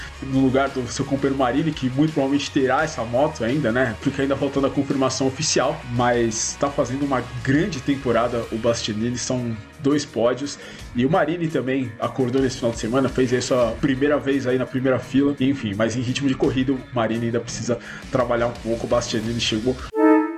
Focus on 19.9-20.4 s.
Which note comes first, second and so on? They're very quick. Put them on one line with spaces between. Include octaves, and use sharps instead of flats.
A4 D#4 E4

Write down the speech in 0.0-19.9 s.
no lugar do seu companheiro Marini, que muito provavelmente terá essa moto ainda, né? Porque ainda faltando a confirmação oficial, mas está fazendo uma grande temporada o Bastianini, são dois pódios. E o Marini também acordou nesse final de semana, fez isso a primeira vez aí na primeira fila. Enfim, mas em ritmo de corrida, o Marini ainda precisa trabalhar um pouco. O Bastianini chegou